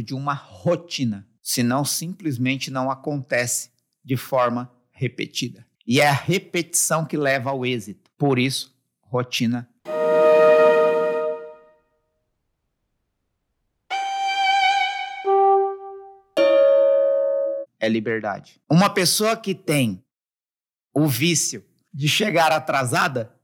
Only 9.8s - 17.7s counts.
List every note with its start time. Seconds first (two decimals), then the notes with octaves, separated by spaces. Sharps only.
9.90 A#4 D#5
13.91 G5
15.26 G4
16.37 E4 C#5 D#5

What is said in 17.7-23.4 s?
é liberdade. Uma pessoa que tem o vício de chegar atrasada